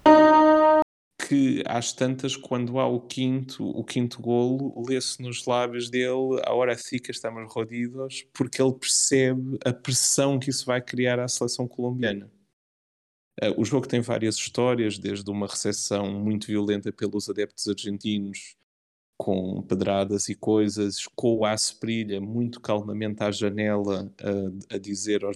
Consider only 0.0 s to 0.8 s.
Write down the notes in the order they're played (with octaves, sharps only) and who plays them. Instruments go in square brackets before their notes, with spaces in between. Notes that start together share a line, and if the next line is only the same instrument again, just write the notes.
[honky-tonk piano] D#4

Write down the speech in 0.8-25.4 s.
que às tantas, quando há o quinto, o quinto golo, lê-se nos lábios dele, a hora que estamos rodidos, porque ele percebe a pressão que isso vai criar à seleção colombiana. Uh, o jogo tem várias histórias, desde uma recepção muito violenta pelos adeptos argentinos, com pedradas e coisas, com o Asprilha muito calmamente à janela a, a dizer aos